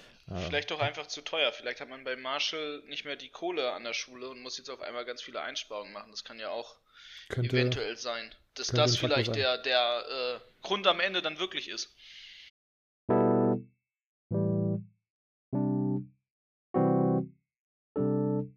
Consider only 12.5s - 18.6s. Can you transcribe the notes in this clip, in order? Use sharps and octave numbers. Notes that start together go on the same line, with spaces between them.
B2 G3 B3 E4 A4
A2 E3 G3
C3 G3 D4
C3 E3 G3 C4 F#4
C3 G3 D4 A4